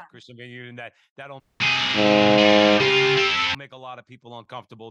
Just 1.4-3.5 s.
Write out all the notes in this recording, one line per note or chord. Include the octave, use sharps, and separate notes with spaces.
C3 G#4
G#2
G3 G#4
C#3 F4 G4
C4 A4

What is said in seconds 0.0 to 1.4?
Yeah. Kristin Van that that'll